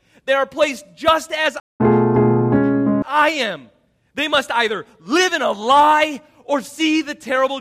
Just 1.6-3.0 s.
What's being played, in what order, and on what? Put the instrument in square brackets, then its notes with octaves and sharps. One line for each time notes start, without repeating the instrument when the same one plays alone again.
[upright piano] B2 A3 F4 G#4
B2 A3 F4 G#4
G#3 C#4 G#4
G#3